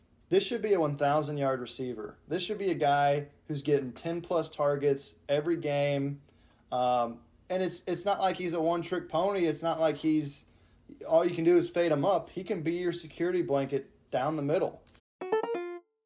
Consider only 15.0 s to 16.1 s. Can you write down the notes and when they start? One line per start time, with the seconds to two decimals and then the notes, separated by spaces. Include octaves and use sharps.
15.21 F#4
15.32 A4
15.43 A#4
15.54 F4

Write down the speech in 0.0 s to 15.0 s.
This should be a 1,000 yard receiver. This should be a guy who's getting 10 plus targets every game. Um, and it's it's not like he's a one trick pony. It's not like he's all you can do is fade him up. He can be your security blanket down the middle.